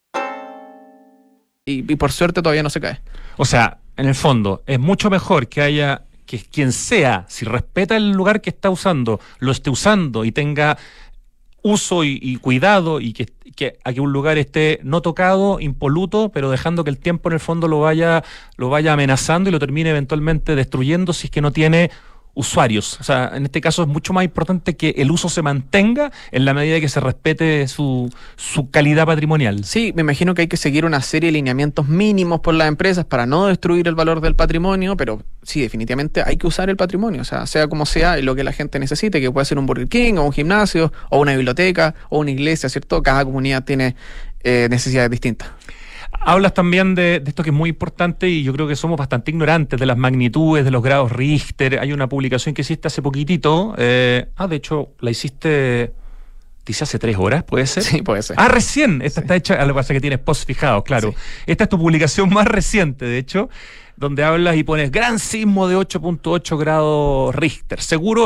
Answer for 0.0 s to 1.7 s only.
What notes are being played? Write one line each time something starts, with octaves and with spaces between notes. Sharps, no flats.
G#3 C4 C#4 A4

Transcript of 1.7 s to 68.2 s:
y, y por suerte todavía no se cae. O sea, en el fondo, es mucho mejor que haya que quien sea, si respeta el lugar que está usando, lo esté usando y tenga uso y, y cuidado y que, que a que un lugar esté no tocado, impoluto, pero dejando que el tiempo en el fondo lo vaya, lo vaya amenazando y lo termine eventualmente destruyendo si es que no tiene usuarios. O sea, en este caso es mucho más importante que el uso se mantenga en la medida que se respete su, su calidad patrimonial. Sí, me imagino que hay que seguir una serie de lineamientos mínimos por las empresas para no destruir el valor del patrimonio, pero sí, definitivamente hay que usar el patrimonio, o sea, sea como sea, lo que la gente necesite, que puede ser un Burger King o un gimnasio o una biblioteca o una iglesia, ¿cierto? Cada comunidad tiene eh, necesidades distintas. Hablas también de, de esto que es muy importante y yo creo que somos bastante ignorantes de las magnitudes, de los grados Richter. Hay una publicación que hiciste hace poquitito. eh, ah, de hecho, la hiciste, dice hace tres horas, ¿puede ser? Sí, puede ser. Ah, recién. Esta está hecha, a lo que pasa es que tienes post fijados, claro. Sí. Esta es tu publicación más reciente, de hecho, donde hablas y pones gran sismo de 8.8 grados Richter. Seguro